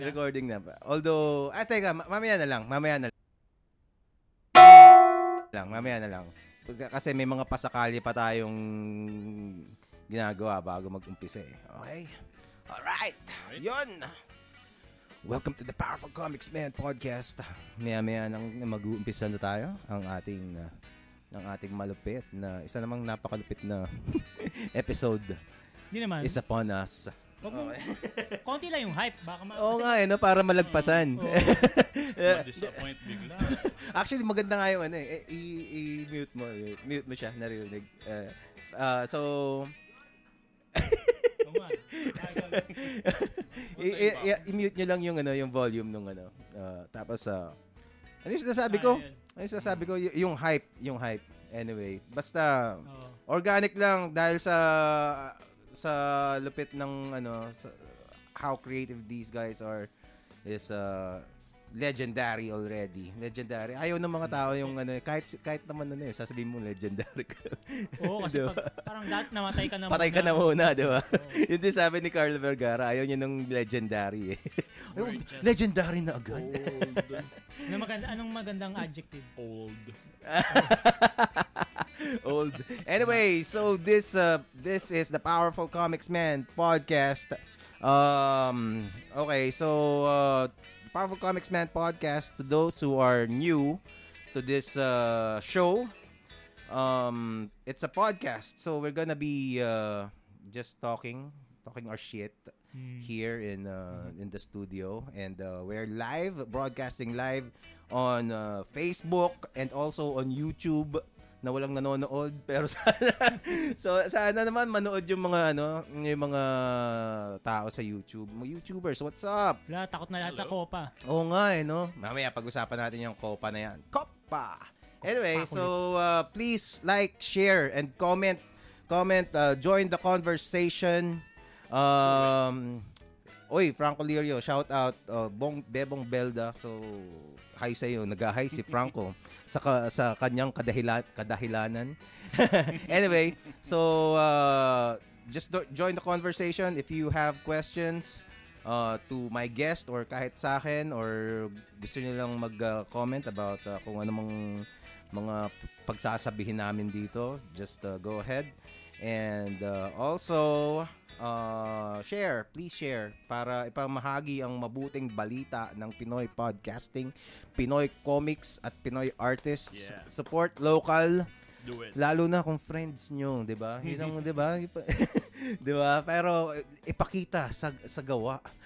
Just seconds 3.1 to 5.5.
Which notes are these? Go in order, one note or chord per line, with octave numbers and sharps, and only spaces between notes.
F4 F#4 E5 F#5